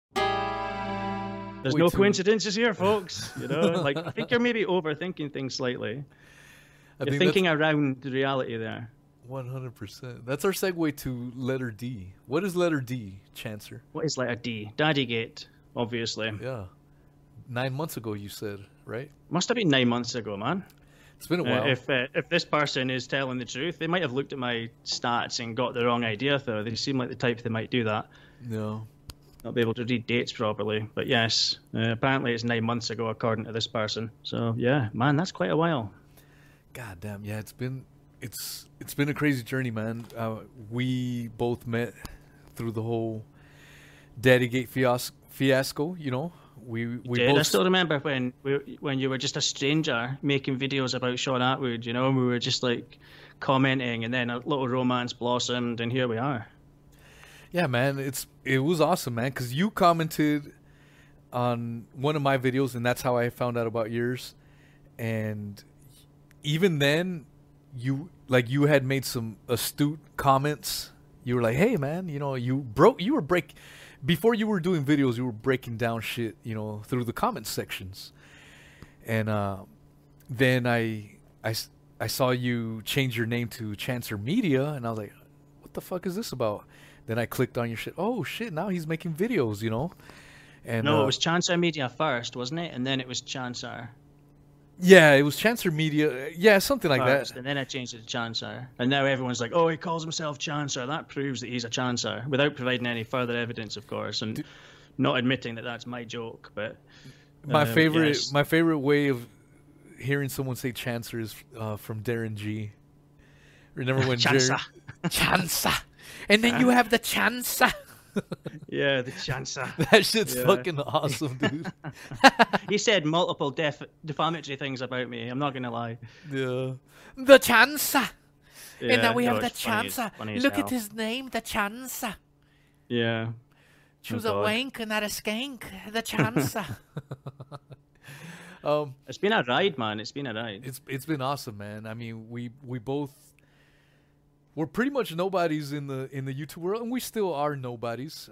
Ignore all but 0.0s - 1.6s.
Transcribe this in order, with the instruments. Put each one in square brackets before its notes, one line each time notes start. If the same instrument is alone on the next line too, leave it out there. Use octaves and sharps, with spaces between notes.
[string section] A1 G3 E4 [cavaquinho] G4 G#4 D#5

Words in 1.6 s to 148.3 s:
There's no to, coincidences here, folks. You know, like I think you're maybe overthinking things slightly. I You're think thinking around the reality there. One hundred percent. That's our segue to letter D. What is letter D, Chancer? What is letter D? Daddygate, obviously. Yeah, nine months ago you said, right? Must have been nine months ago, man. It's been a Uh, while. if uh, if this person is telling the truth, they might have looked at my stats and got the wrong idea. Though they seem like the type that might do that. no, not be able to read dates properly. But yes, uh, apparently it's nine months ago, according to this person. So yeah, man, that's quite a while. God damn, yeah, it's been it's it's been a crazy journey, man. Uh, we both met through the whole Daddygate fias- fiasco. You know, we we Did I still remember when we, when you were just a stranger making videos about Shaun Attwood? You know, and we were just like commenting, and then a little romance blossomed, and here we are. Yeah, man, it's it was awesome, man, because you commented on one of my videos, and that's how I found out about yours. And even then, you like you had made some astute comments. You were like, "Hey, man, you know, you broke, you were break before you were doing videos, you were breaking down shit, you know, through the comment sections." And uh, then I saw you change your name to Chancer Media, and I was like, "What the fuck is this about?" Then I clicked on your shit. Oh shit! Now he's making videos, you know. And No, uh, it was Chancellor Media first, wasn't it? And then it was Chancellor yeah, it was Chancer Media. Yeah, something like first, that. and then I changed it to Chancellor. And now everyone's like, "Oh, he calls himself Chancellor." That proves that he's a Chancellor, without providing any further evidence, of course, and not admitting that that's my joke. But My um, favorite, yes. my favorite way of hearing someone say Chancer is uh, from Darren G. Remember when Chancer. Darren Chancer? And then you have the Chansa. Yeah, the chancer. That shit's Yeah. fucking awesome, dude. he said multiple def- defamatory things about me. I'm not gonna lie. yeah. The Chansa. Yeah, and now we no, have the it's funny as- Chansa. funny as Look hell. at his name, the Chansa. Yeah. Choose Oh, a wank and not a skank. The Chansa. Um, It's been a ride, man. It's been a ride. it's it's been awesome, man. I mean, we we both we're pretty much nobodies in the in the YouTube world, and we still are nobodies.